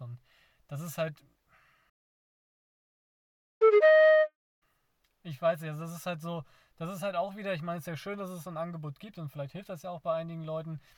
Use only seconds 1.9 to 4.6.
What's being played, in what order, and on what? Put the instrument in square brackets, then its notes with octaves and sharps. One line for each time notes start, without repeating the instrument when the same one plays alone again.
[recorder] A4
G#4
D#5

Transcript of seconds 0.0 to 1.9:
Und das ist halt,